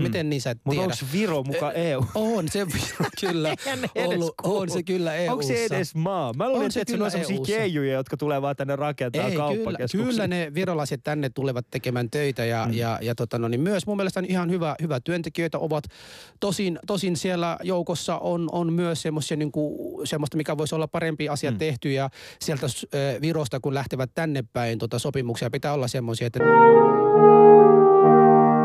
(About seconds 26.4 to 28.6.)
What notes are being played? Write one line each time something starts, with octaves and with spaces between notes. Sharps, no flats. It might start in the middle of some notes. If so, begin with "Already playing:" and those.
Already playing: C3 D#3 A#3 A#4
G#4
D#3 A#3 G#4
G4
D#3 A#3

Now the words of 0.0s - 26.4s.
Mm. Miten niin sä et Mutta tiedä? onko Viro muka E EU? On se kyllä ollut, on se kyllä E EUssa. Onko se edes maa? Mä luulin, On että se on sellaisia keijuja, jotka tulee vaan tänne rakentaa Ei, kyllä, kauppakeskuksia. kyllä ne virolaiset tänne tulevat tekemään töitä ja, mm. ja, ja tota, no, niin myös mun mielestä ihan hyvä, hyvä työntekijöitä ovat. Tosin, tosin siellä joukossa on, on myös semmoisia, niin kuin, semmoista, mikä voisi olla parempi asia mm. tehty ja sieltä äh, Virosta kun lähtevät tänne päin tota, sopimuksia pitää olla semmoisia, että